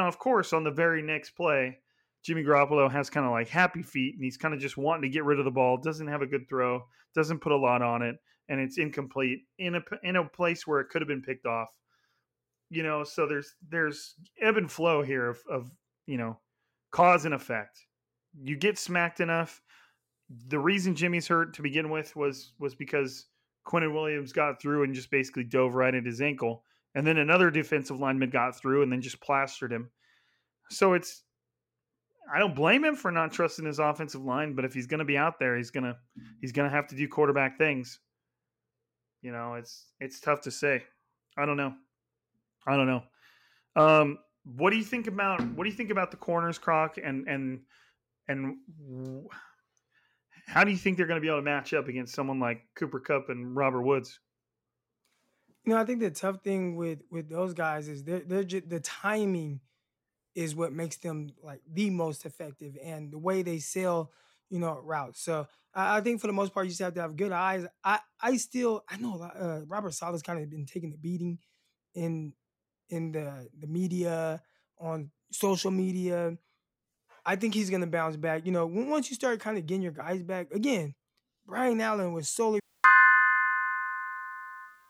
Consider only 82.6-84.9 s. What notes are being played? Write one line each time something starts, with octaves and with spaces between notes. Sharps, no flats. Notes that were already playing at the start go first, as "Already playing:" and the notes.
C6 D#6 F#6 G6 A6 C7